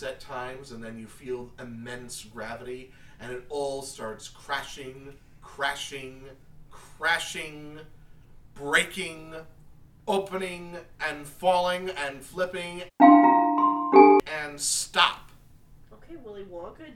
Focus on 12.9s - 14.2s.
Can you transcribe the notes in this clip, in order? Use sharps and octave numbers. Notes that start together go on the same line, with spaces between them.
D4 E4 F5 G5 C6
F4 A#5
C6
D4 G4 A4 G#5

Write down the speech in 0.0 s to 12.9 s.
at times, and then you feel immense gravity, and it all starts crashing, crashing, crashing, breaking, opening, and falling, and flipping,